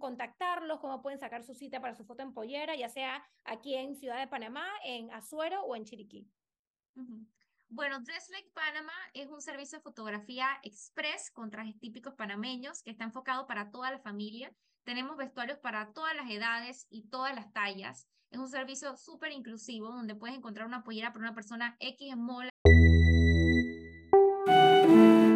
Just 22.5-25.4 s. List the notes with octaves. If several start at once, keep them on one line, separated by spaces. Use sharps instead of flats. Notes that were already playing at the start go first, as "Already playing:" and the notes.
E2 B6
G4
F#5
A3 E4